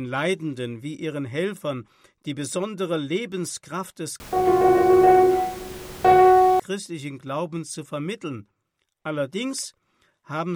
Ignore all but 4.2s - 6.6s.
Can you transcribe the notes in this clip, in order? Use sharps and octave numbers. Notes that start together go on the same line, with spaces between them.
F#4
F4
F#4
F#4
F#4
F#4
F#4